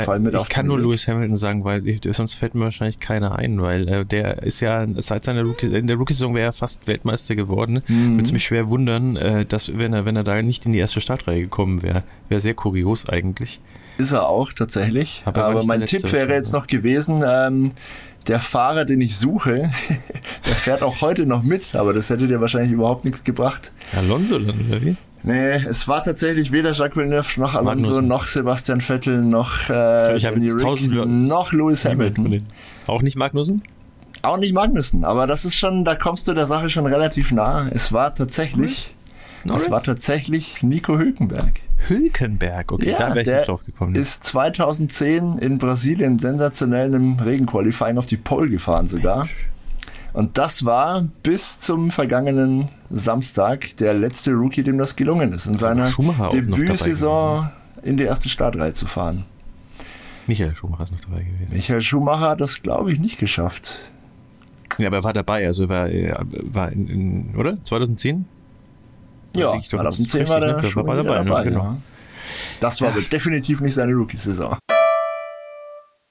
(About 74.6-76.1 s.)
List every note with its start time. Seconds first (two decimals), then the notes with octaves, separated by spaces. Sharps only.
74.69 D5 E5